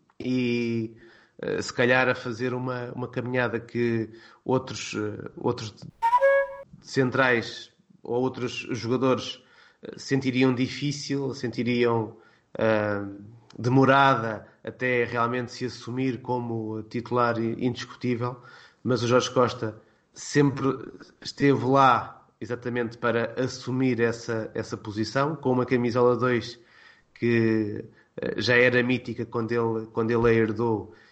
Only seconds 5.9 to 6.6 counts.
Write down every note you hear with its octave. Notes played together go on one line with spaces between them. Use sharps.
A#5
B5
C#5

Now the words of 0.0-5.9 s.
e eh, se calhar a fazer uma, uma caminhada que outros, eh, outros